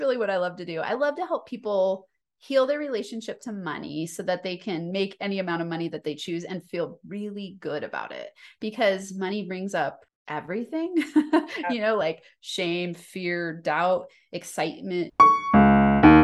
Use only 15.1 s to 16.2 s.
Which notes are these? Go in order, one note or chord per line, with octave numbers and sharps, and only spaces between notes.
C#6
C#2
D#2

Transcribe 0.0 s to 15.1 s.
really what I love to do. I love to help people heal their relationship to money so that they can make any amount of money that they choose and feel really good about it because money brings up everything. You know like shame fear doubt excitement